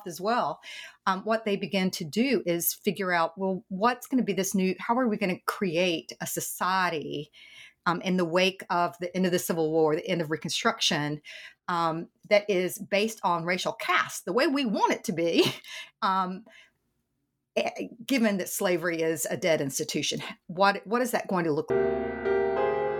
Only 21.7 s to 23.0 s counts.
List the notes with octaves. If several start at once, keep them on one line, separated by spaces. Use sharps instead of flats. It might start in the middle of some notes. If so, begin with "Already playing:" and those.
Already playing: D2 C3 A#3 G4 A#4
G4 A#4
G#4 C5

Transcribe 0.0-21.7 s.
as well. Um, what they begin to do is figure out well, what's going to be this new, how are we going to create a society um, in the wake of the end of the Civil War, the end of Reconstruction, um, that is based on racial caste, the way we want it to be, um, Eh, given that slavery is a dead institution what what is that going to look